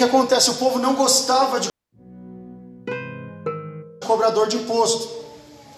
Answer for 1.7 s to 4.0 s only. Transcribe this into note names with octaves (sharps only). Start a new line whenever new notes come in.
B1 F#3 B3
G#2 C3 E3 G#3 B4 C5
D#3 A#4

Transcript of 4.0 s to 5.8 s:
cobrador de imposto.